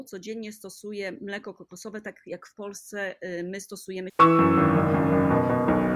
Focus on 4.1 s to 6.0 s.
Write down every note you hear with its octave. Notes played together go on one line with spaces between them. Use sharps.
E3 C#6 E6
F#2
G#1
F#1
F#2
F#1
B2
B2
B1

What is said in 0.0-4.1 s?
codziennie stosuje mleko kokosowe, tak jak w Polsce my stosujemy